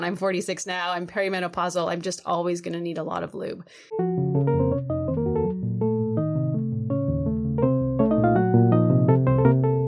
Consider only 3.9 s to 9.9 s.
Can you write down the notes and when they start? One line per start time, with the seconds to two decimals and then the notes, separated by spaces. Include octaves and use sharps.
3.91 A4
3.99 F3 F#4
4.18 C#3
4.35 C#3 A4
4.47 A#3 A#4
4.54 F2
4.59 C4 C5
4.71 C3 C#4 C#5
4.89 F2 D#4 D#5
5.08 D#3 C4 C5
5.17 A#3 A#4
5.26 D#2 F#4
5.36 A4
5.45 F#3
5.63 A#2
5.81 A3 A4
6.00 A2
6.17 D#3 D#4 D#5
6.35 C3
6.54 A3
6.72 A2
6.90 C#3 C#4 C#5
7.09 D#2
7.26 A3
7.45 C#3
7.58 A#4
7.62 C3 C4 C5
7.81 C2
7.99 A3 C#4 C#5
8.11 D#4 D#5
8.18 A#2
8.24 F4 F5
8.35 F#3 F#4 F#5
8.54 A#2
8.72 F3 D#4 D#5
8.90 C3
9.08 C3 A4
9.27 C2 C4 C5
9.38 A4
9.45 C3 A#3 A#4
9.64 A4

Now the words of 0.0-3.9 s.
I'm 46 now. I'm perimenopausal. I'm just always going to need a lot of lube.